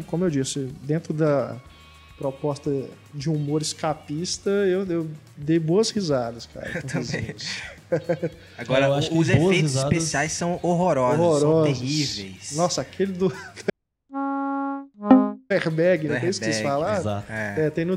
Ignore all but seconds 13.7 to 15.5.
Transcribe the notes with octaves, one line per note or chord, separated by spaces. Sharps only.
C#4
G#3
C4